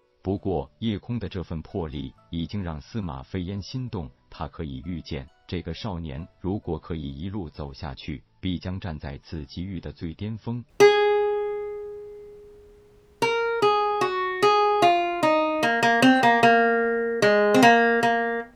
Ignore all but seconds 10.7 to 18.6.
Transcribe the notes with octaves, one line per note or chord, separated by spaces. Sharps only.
G#4
A#4
G#4
F#4
G#4
F4
D#4
A#3
A#3
C4
A#3
A#3
G#3
C4
A#3
A#3